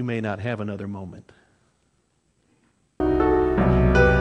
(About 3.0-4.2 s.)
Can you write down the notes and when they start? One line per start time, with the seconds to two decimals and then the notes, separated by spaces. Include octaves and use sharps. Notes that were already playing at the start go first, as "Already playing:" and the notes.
Already playing: C2 C3 D#4 E4 F#4
3.20 F#4 A4
3.57 C2 B2 F#3
3.95 G4 B4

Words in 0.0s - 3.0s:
may not have another moment.